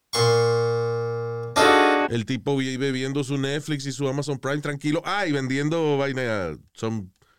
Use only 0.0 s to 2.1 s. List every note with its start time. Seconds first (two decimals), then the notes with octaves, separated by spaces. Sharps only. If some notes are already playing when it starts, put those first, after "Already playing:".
0.13 A#2 C6 C#6
1.56 D4 D#4 F4 F#4 G#4 A4 D#5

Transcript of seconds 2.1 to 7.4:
el tipo vive viendo su Netflix y su Amazon Prime tranquilo. Ah, y vendiendo vaina, some,